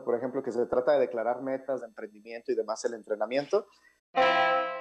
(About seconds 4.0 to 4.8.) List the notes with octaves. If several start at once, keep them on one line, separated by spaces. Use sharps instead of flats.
F3 C4 E4